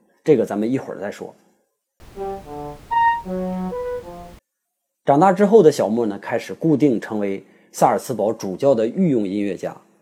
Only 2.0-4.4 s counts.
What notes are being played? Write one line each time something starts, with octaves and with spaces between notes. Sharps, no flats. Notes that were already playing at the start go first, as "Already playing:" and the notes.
G3
D3
A#5
F#3
B4
F3